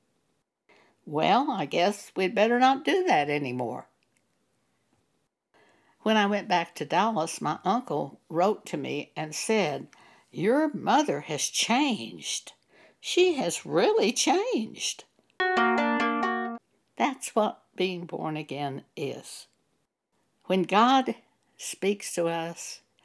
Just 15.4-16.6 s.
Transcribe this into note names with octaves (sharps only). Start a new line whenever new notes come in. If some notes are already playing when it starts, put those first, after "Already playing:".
Already playing: F#4
A#3
D4
A#3
F#4